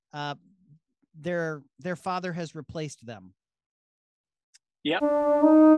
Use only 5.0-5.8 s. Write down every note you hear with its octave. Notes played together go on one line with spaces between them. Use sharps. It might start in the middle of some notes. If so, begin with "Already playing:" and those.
Already playing: D4
D#4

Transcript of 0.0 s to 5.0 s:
uh their their father has replaced them. Yeah.